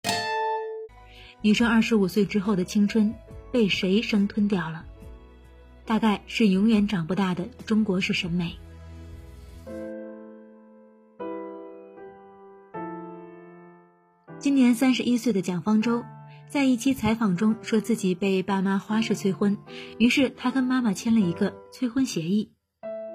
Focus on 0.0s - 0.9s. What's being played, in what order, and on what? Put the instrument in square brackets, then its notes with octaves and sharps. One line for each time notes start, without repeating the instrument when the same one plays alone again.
[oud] A4 F5 [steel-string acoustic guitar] D#5 G#5 A5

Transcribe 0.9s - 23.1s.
女生二十五岁之后的青春被谁生吞掉了？大概是永远长不大的中国式审美。今年三十一岁的蒋方舟，在一期采访中说自己被爸妈花式催婚，于是他跟妈妈签了一个催婚协议。